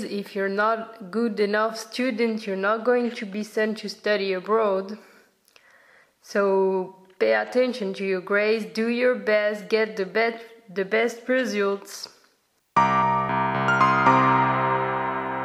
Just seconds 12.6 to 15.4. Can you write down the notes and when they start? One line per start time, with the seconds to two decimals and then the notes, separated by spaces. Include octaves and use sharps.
12.76 C2 A#5 D6
13.03 C2
13.29 C2
13.54 C2
13.68 F6
13.80 C2 C6 D#6
14.06 C3 A#5 D6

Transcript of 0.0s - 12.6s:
If you're not good enough student, you're not going to be sent to study abroad. So pay attention to your grades, do your best, get the best the best results.